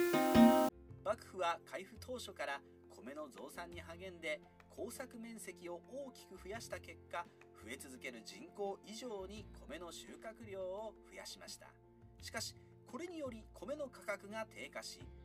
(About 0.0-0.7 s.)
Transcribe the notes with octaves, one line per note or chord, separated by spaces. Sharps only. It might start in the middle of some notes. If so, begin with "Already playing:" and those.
Already playing: F4
C4 D#4
A#3 C4 D#4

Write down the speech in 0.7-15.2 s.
幕府は開府当初から米の増産に励んで耕作面積を大きく増やした結果増え続ける人口以上に米の収穫量を増やしました。しかしこれにより米の価格が低下し